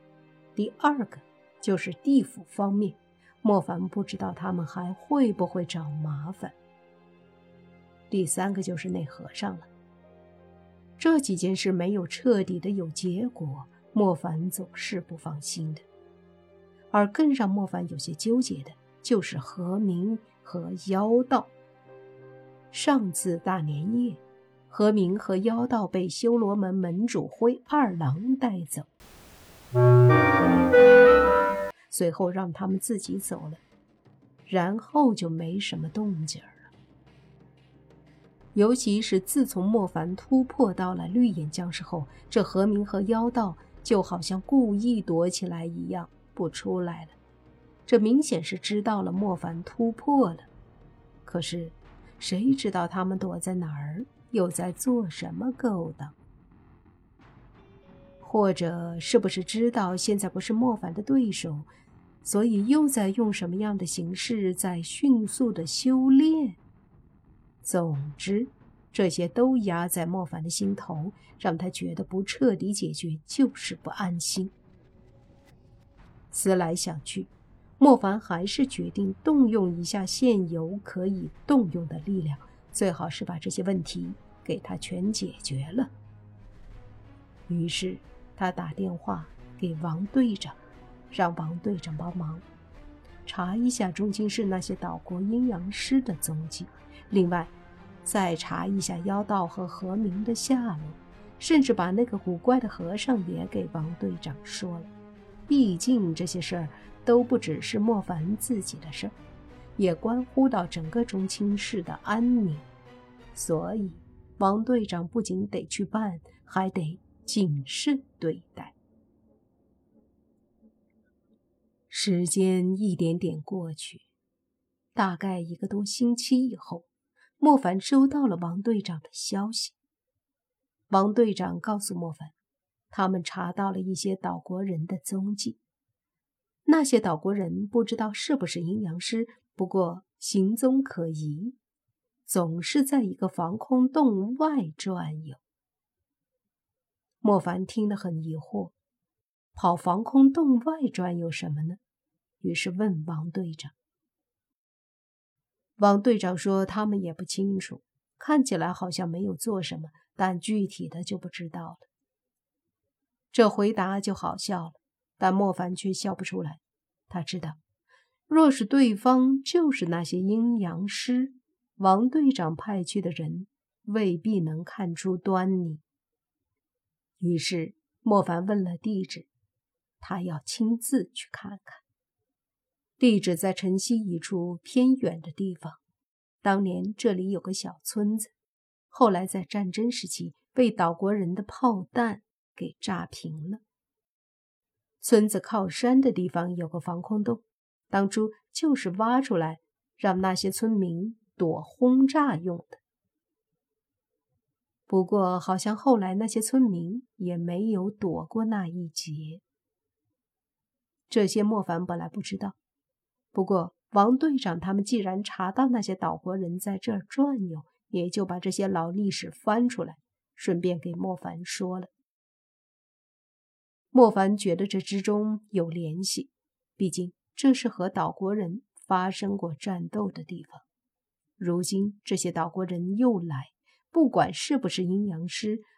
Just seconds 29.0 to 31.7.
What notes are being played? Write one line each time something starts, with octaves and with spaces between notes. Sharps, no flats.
B2
G2 C#4 D#4 A#4 G5 D6
F2 F3
F3 A3 C4 B4
C2 D4 B4 D#5 E6
G3